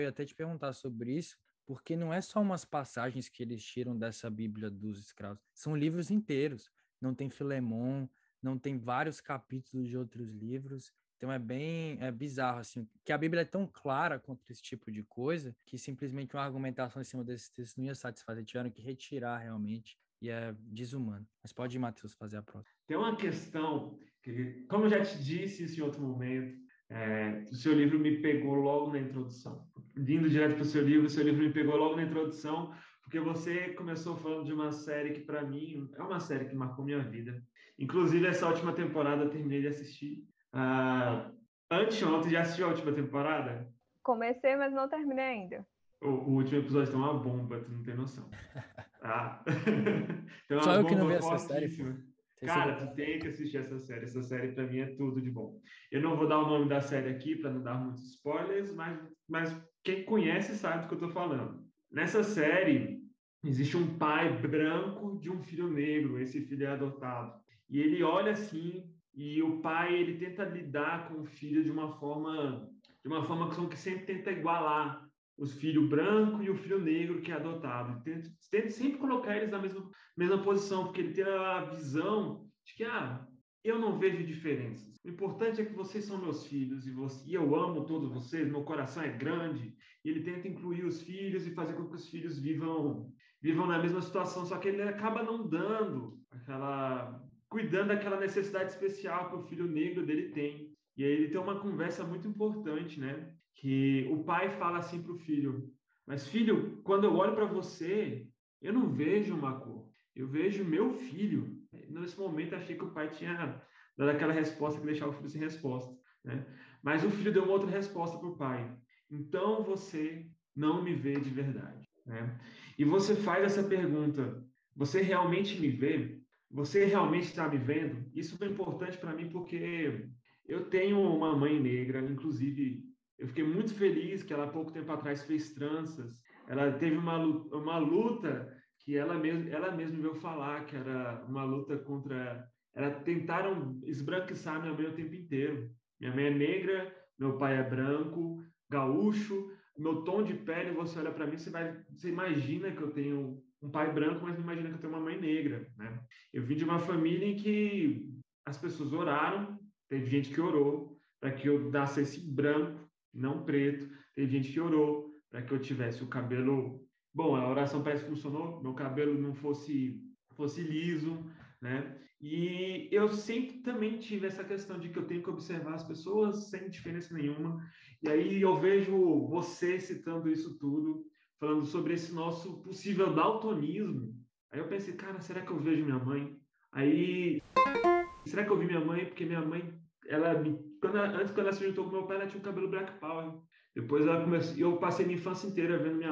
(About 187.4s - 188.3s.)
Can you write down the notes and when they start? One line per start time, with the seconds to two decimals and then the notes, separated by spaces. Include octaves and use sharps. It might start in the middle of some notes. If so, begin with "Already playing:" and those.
187.56 C5
187.66 C#4
187.75 A#4
187.84 F4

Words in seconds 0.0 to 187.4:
eu ia até te perguntar sobre isso, porque não é só umas passagens que eles tiram dessa Bíblia dos escravos, são livros inteiros. Não tem Filemon, não tem vários capítulos de outros livros. Então é bem é bizarro, assim, que a Bíblia é tão clara contra esse tipo de coisa que simplesmente uma argumentação em cima desses textos não ia satisfazer, tiveram que retirar realmente e é desumano. Mas pode ir, Matheus, fazer a próxima. Tem uma questão que, como eu já te disse isso em outro momento, é, o seu livro me pegou logo na introdução. Vindo direto para o seu livro, o seu livro me pegou logo na introdução, porque você começou falando de uma série que, para mim, é uma série que marcou minha vida. Inclusive, essa última temporada eu terminei de assistir. Ah, anteontem, já assistiu a última temporada? Comecei, mas não terminei ainda. O, o último episódio tem uma bomba, tu não tem noção. Ah. Só eu que não vi essa série. Cara, tu tem que assistir essa série. Essa série para mim é tudo de bom. Eu não vou dar o nome da série aqui para não dar muitos spoilers, mas, mas quem conhece sabe do que eu estou falando. Nessa série existe um pai branco de um filho negro. Esse filho é adotado e ele olha assim e o pai ele tenta lidar com o filho de uma forma de uma forma que sempre tenta igualar os filhos branco e o filho negro que é adotado. Tenta, tenta sempre colocar eles na mesma, mesma posição, porque ele tem a visão de que ah, eu não vejo diferenças. O importante é que vocês são meus filhos e, você, e eu amo todos vocês, meu coração é grande. E ele tenta incluir os filhos e fazer com que os filhos vivam, vivam na mesma situação, só que ele acaba não dando aquela. Cuidando daquela necessidade especial que o filho negro dele tem. E aí ele tem uma conversa muito importante, né? Que o pai fala assim para o filho: Mas filho, quando eu olho para você, eu não vejo uma cor, eu vejo meu filho nesse momento achei que o pai tinha dado aquela resposta que deixava o filho sem resposta, né? Mas o filho deu uma outra resposta para o pai. Então você não me vê de verdade, né? E você faz essa pergunta: você realmente me vê? Você realmente está me vendo? Isso é importante para mim porque eu tenho uma mãe negra, inclusive eu fiquei muito feliz que ela há pouco tempo atrás fez tranças. Ela teve uma, uma luta que ela mesma, ela mesma veio falar que era uma luta contra. Ela tentaram esbranquiçar minha mãe o tempo inteiro. Minha mãe é negra, meu pai é branco, gaúcho, meu tom de pele, você olha para mim, você vai, você imagina que eu tenho um pai branco, mas não imagina que eu tenho uma mãe negra, né? Eu vim de uma família em que as pessoas oraram, teve gente que orou para que eu nascesse branco, não preto, teve gente que orou para que eu tivesse o cabelo Bom, a oração parece que funcionou, meu cabelo não fosse fosse liso, né? E eu sempre também tive essa questão de que eu tenho que observar as pessoas sem diferença nenhuma. E aí eu vejo você citando isso tudo, falando sobre esse nosso possível daltonismo. Aí eu pensei, cara, será que eu vejo minha mãe? Aí,